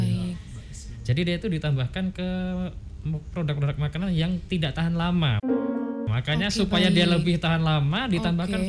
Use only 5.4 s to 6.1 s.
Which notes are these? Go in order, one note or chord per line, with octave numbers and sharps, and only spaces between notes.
C4
A#3 C#4
A#3